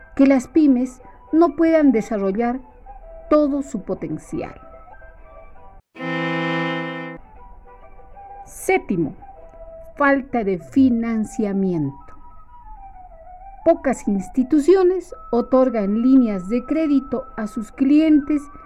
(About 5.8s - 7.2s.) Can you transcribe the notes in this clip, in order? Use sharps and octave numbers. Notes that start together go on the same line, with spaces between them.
E3 C4